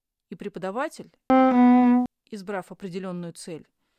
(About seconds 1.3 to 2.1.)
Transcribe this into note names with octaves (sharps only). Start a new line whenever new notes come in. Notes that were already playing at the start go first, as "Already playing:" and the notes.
Already playing: C4
B3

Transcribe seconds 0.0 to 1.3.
И преподаватель,